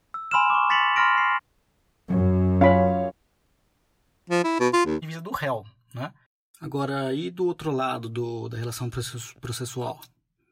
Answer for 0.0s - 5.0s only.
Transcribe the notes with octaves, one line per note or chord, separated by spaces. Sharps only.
E6
G#5 B5 C6 E6 F6 E7
C#6 D6
C6 A6 B6 C#7 F7 F#7
B5 C6 F6 A#6 D7
C7
F#2 F#3
C#4 F4 C#5 F5 B5
F3
E4
B2
F4
D#2